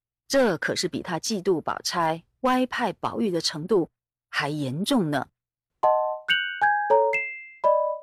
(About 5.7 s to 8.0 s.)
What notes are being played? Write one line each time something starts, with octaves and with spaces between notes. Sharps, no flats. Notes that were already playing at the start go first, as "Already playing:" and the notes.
D#5 F#5 A5 C6
F#6 G6 C#7 F7 F#7
G#5 G6 G#6
A4 C#5 A#5
C7 E7
D5 D#5 B5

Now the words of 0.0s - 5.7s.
这可是比他嫉妒宝钗、歪派宝玉的程度还严重呢。